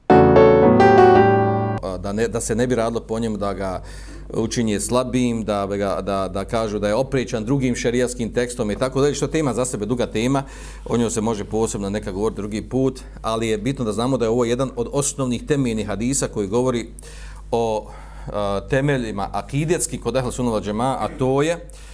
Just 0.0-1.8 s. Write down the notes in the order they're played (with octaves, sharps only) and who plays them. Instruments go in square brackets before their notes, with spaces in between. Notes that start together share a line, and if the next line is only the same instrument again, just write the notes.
[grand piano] E2 C#3 F#3 A3 D4 F#4 A4
A4 C#5
A2 F#3 B3
G4
F#4
A2 G3 D4 G4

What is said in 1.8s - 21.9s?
da, ne, da se ne bi radilo po njemu, da ga učinje slabim, da, ga, da, da kažu da je oprećan drugim šerijaskim tekstom i tako dalje, što tema za sebe duga tema, o njoj se može posebno neka govoriti drugi put, ali je bitno da znamo da je ovo jedan od osnovnih temeljnih hadisa koji govori o a, temeljima akidetski kod Ahl Sunova Džema, a to je